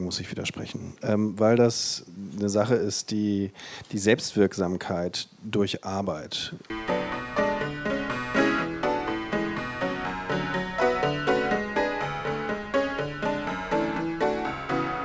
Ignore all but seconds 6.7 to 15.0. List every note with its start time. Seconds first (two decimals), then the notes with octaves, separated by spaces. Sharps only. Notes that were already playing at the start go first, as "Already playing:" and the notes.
Already playing: A2
6.88 F#3 B3 D4
7.12 B2
7.36 G#3 D4 A4 D5
7.61 D3
7.85 G#3 C#4
8.10 B2
8.34 G#3 C#4 E4 G#4
8.58 E3
8.83 B3 D4 F#4 A4
9.08 A2
9.32 E3 G#3
9.57 B2
9.81 F#3 C#4 F#4
10.05 F#2
10.29 D3 F#3
10.54 F#3
10.78 B3 F#4 B4 E5
11.03 D3
11.27 A3 C#4 F#4 B4
11.51 G#3
11.76 D4 G#4 B4
12.01 D2
12.25 D3 A3
12.49 G#3
12.74 C#4 G#4 C#5
12.98 D3
13.22 G#3 D4
13.47 F#2
13.71 E3 A3 D4
13.96 E3
14.21 A3 D4 F#4
14.45 C#2
14.69 C#3 E3 B3 F#4